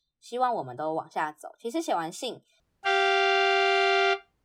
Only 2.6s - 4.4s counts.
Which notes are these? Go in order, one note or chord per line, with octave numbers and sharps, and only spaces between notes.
G4 F5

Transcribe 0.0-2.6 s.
希望我们都往下走。其实写完信，